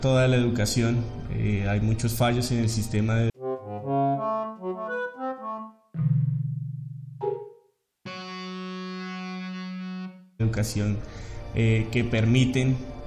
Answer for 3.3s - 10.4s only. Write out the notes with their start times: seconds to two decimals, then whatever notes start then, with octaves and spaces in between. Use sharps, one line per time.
3.37 C3
3.59 G#2
3.80 C#3
4.15 A3
4.58 F#3
4.72 A3
4.88 B4
5.16 C4
5.39 A3
5.94 B2 D3 E3
7.21 G4 G#4 A#4 B4 G#5 A#5
8.06 F#3 C#5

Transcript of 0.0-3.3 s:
toda la educación. Eh, hay muchos fallos en el sistema de